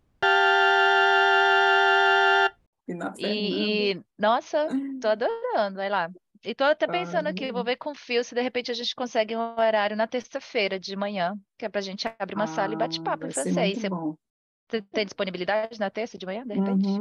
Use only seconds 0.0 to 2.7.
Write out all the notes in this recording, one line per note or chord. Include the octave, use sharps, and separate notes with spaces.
G4 F5 A5